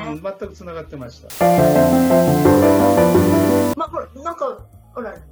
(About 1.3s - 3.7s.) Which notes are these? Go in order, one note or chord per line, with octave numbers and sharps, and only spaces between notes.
F3 D5 F5
D3 C5 E5
F2 C5 E5
C4
F3 C5 E5
D3
G2 A4 C5
E4 B4 D5
B3 D5 F5
F3 B4 D5
G2
E4
B3